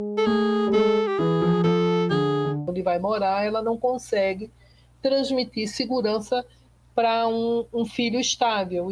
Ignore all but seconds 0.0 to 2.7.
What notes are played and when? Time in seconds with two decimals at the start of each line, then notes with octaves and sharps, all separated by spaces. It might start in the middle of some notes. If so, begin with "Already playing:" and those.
Already playing: G#3
0.18 A4
0.26 A3 G#4
0.67 G3
0.72 G#3 A4
1.07 G4
1.19 E3 G#4
1.41 F3
1.64 F3 A4
2.10 D3 G#4
2.45 D3